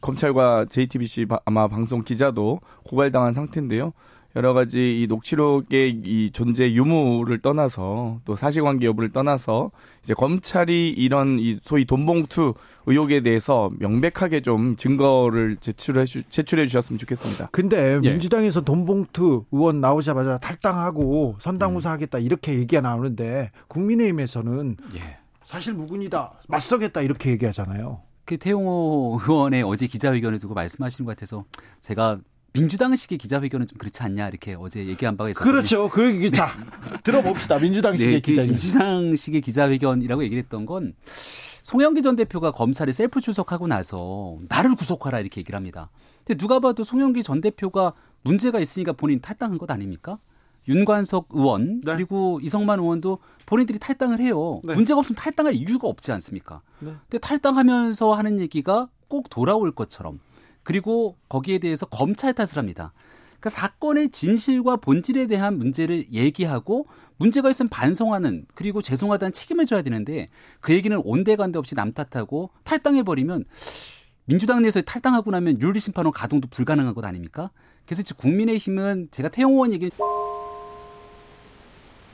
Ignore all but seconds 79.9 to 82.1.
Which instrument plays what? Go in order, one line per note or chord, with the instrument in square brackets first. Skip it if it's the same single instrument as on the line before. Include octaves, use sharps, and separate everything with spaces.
[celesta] G#4 D#5 F5 A#5 C6